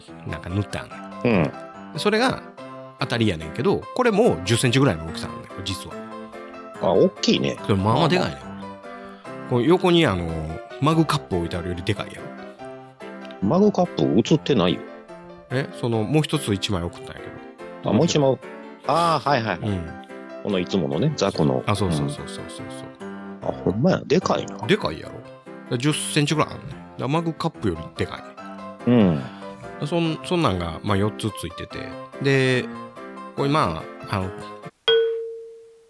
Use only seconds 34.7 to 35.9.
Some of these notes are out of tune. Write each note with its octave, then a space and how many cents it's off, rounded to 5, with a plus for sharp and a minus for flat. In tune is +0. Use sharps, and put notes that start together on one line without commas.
A#4 -40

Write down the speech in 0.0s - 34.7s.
なんか塗ってあん。うん。でそれが 当たりやねんけど、これも10センチぐらいの大きさなんだよ、実は。あ、大きいね。それまあまあでかいねこ横にあの、マグカップ置いてあるよりでかいやろ。マグカップ映ってないよ。えその、もう一つ一枚送ったんやけあ、もう一枚。ああ、はいはい。ど。うん。このいつものね、雑魚の。あ、そうそううんそうそうそうあ、ほんまや、でかいな。でかいやろ。だ10センチぐらいあるね。マグカップよりでかいね。うん。そん、そんなんが、まあ4つついてて。で、これまあ、あの、